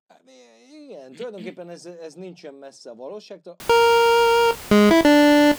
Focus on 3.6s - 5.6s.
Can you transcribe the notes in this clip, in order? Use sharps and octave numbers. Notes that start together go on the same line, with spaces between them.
A#4
G#3
E4
D4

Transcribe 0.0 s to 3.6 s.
Igen, tulajdonképpen ez, ez nincsen messze a valóságtól.